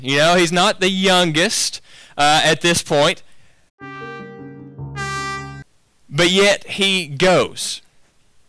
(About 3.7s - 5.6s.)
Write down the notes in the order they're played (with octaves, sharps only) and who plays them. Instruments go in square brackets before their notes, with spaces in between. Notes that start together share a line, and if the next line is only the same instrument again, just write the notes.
[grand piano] C#3 [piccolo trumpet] G4
[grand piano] A#3
G3
C#3
C#3
C#2
[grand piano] G#3 [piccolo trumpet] G4
[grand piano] C#3
C#3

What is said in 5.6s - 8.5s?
but yet he goes.